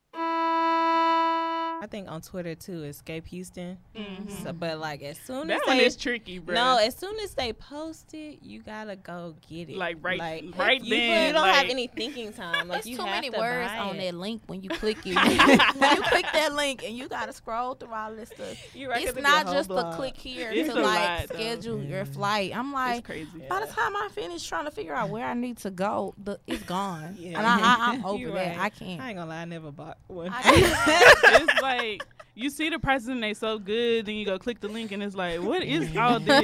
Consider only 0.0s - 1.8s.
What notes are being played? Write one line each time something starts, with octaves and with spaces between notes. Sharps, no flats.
E4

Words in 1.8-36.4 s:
I think on Twitter too. Escape Houston. Mhm. So, but like as soon That as one they is tricky, bro. no, as soon as they post it, you gotta go get it. Like, right- like, right you, then, You don't have any thinking time. Like It's you too have many to words on it. that link when you click it. when you click that link and you gotta scroll through all this stuff. You're right, 'cause it's not just blog. a click here It's to like lot, though. schedule your flight. I'm it's like, crazy. by the time I finish trying to figure out where I need to go, the it's gone. Yeah. And I, I, I'm over You're that. right. I can't. I ain't gonna lie, I never bought one. It's like you see the prices and they so good, then you go click the link and it's like, what is all this?